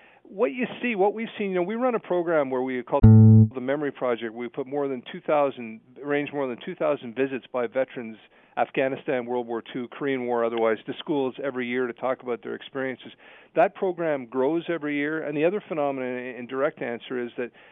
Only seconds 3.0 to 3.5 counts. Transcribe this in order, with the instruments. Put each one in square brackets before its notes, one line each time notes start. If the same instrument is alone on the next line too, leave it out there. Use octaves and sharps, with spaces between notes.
[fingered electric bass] A2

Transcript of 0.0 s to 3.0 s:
what you see, what we've seen, you know, we run a program where we call